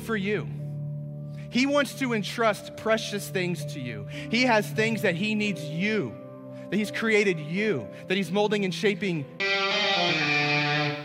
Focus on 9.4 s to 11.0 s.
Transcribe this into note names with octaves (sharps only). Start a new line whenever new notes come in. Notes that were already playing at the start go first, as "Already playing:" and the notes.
Already playing: G3
G#3
G3
F3
D#3
D3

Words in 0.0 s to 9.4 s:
for you. He wants to entrust precious things to you. He has things that He needs you, that He's created you, that He's molding and shaping